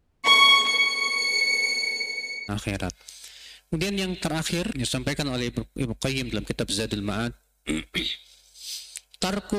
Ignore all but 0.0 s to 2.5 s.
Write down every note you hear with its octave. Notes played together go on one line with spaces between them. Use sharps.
C#6
C#7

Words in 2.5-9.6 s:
akhirat. Kemudian yang terakhir disampaikan oleh Ibnu Qayyim dalam kitab Zadul Ma'ad tarku